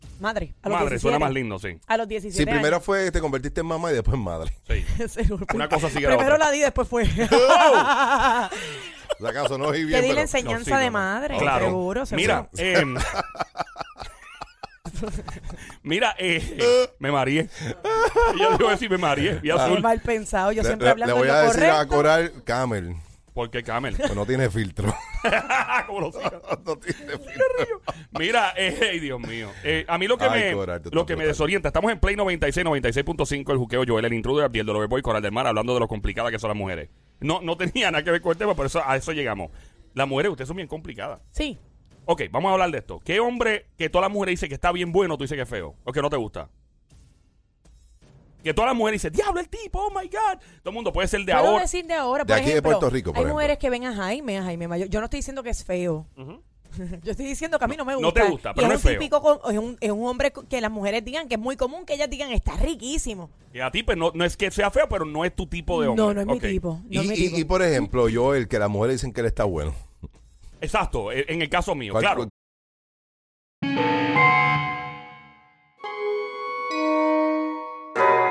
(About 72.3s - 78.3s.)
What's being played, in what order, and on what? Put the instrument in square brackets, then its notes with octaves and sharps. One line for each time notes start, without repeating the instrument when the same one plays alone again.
[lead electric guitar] C#4
[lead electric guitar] D4 A#4 [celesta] B4 A5
[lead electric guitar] D2 F#5 [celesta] G#5 C6 C7
[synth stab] G#4 C6 [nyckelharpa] B4 C#6
[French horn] D#4 [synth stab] B6 D#7
[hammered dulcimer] B2 G#4 B4 [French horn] G4 [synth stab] A#4 C#5